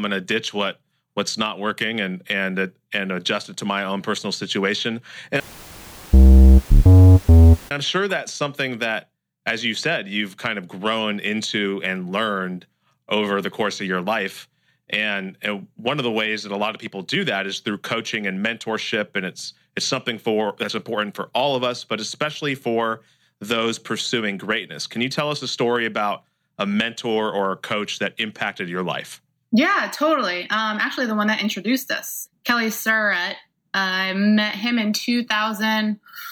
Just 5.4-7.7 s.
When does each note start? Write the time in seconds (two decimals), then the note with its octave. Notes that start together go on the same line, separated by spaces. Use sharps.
6.13 C2
6.70 D1
6.85 F#2
7.29 E2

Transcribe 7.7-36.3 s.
I'm sure that's something that as you said, you've kind of grown into and learned over the course of your life. And, and one of the ways that a lot of people do that is through coaching and mentorship, and it's it's something for that's important for all of us, but especially for those pursuing greatness. Can you tell us a story about a mentor or a coach that impacted your life? Yeah, totally. Um, actually, the one that introduced us, Kelly Starrett. I met him in 2000.